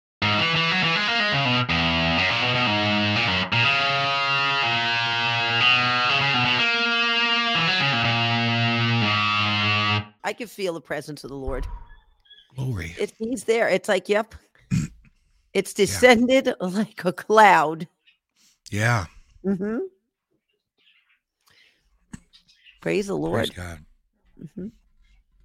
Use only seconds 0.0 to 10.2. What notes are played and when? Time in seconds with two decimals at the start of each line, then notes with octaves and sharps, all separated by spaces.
0.23 G#2
0.39 E3
0.56 E3
0.71 F#3
0.83 E3
0.96 G#3
1.08 A#3
1.20 G#3
1.32 C#3
1.45 B2
1.70 E2
2.17 F#2
2.30 A#2
2.42 B2
2.54 B2
2.67 G#2
3.16 A#2
3.28 F#2
3.53 A#2
3.64 C#3
4.63 A#2
5.61 B2
6.09 C#3
6.21 C#3
6.34 B2
6.45 B2
6.58 A#3
7.55 E3
7.67 F#3
7.80 C#3
7.93 A#2
8.05 A#2
9.02 G#2